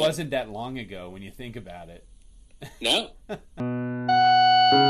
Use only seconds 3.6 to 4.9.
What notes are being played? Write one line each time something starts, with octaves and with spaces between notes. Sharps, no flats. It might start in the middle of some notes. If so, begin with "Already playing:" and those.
Already playing: B2
F#5
C#3